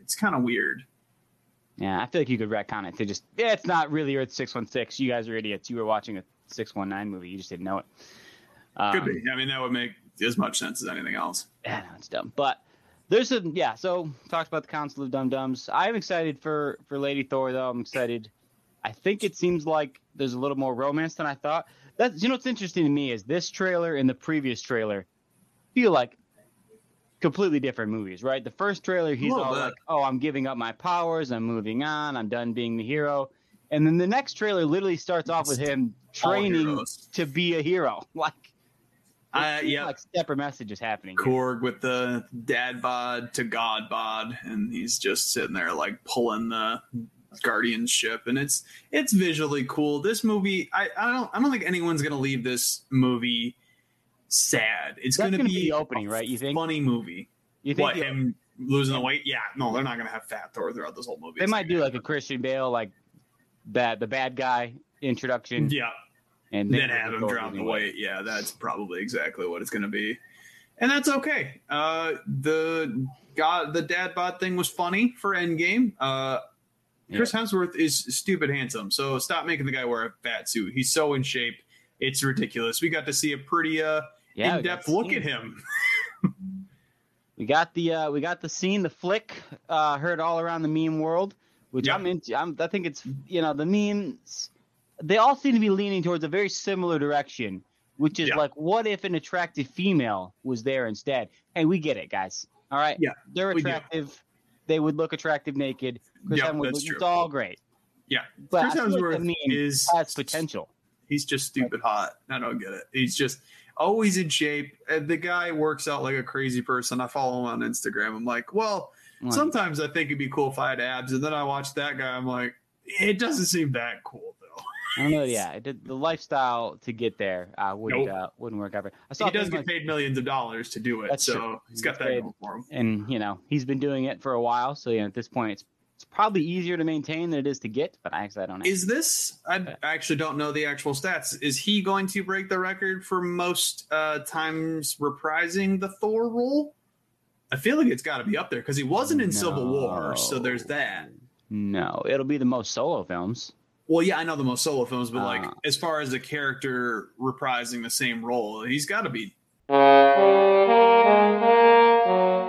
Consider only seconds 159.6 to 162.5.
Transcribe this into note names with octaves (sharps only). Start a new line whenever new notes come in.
C#3
G3
A#3
G#3
A#3
F#3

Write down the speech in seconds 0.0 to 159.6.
It's kind of weird. Yeah, I feel like you could retcon it to just, yeah, it's not really Earth 616. You guys are idiots. You were watching a 619 movie. You just didn't know it. Um, Could be. I mean, that would make as much sense as anything else. Yeah, no, it's dumb. But there's some, yeah, so talked about the Council of Dum Dums. I'm excited for, for Lady Thor, though. I'm excited. I think it seems like there's a little more romance than I thought. That's, you know, what's interesting to me is this trailer and the previous trailer feel like completely different movies, right? The first trailer, he's all bit. like, "Oh, I'm giving up my powers. I'm moving on. I'm done being the hero." And then the next trailer literally starts off with him training to be a hero. Like, Uh, yeah. like separate messages happening. Korg with the dad bod to god bod, and he's just sitting there like pulling the guardianship, and it's it's visually cool. This movie, I, I don't I don't think anyone's gonna leave this movie sad. It's gonna, gonna be, be opening, a right? You think? funny movie? You think What him losing the weight? Yeah, no, they're not gonna have fat Thor throughout this whole movie. they It's might do like a Christian Bale, like that the bad guy introduction, yeah, and then have him drop the weight. Yeah, that's probably exactly what it's going to be, and that's okay. Uh, the God, the dad bod thing was funny for Endgame. Uh, Chris Hemsworth is stupid handsome, so stop making the guy wear a fat suit. He's so in shape, it's ridiculous. We got to see a pretty uh, Yeah, in-depth look at him. We got the uh, we got the scene, the flick, uh, heard all around the meme world, which Yeah. I'm into. I'm, I think it's you know the memes. They all seem to be leaning towards a very similar direction, which is Yeah. like, what if an attractive female was there instead? Hey, we get it, guys. All right, Yeah, they're attractive. They would look attractive naked. Chris Yeah, Hemsworth, that's it's all great. Yeah, But Chris feel like Hemsworth is has potential. He's just stupid hot. I don't get it. He's just always in shape. The guy works out like a crazy person. I follow him on Instagram. I'm like, well, Like, sometimes I think it'd be cool if I had abs, and then I watch that guy. I'm like, it doesn't seem that cool though. I don't know. Yeah, it did, the lifestyle to get there uh, wouldn't Nope. uh, wouldn't work ever. I saw He does get like- paid millions of dollars to do it, so true. he's got He's that paid- going for him. and you know he's been doing it for a while. So you know, at this point, it's it's probably easier to maintain than it is to get. But I actually I don't know. Is this? I actually don't know the actual stats. Is he going to break the record for most uh, times reprising the Thor role? I feel like it's got to be up there because he wasn't in Civil War, so there's that. No, it'll be the most solo films. Well, yeah, I know the most solo films, but like Ah. as far as a character reprising the same role, he's got to be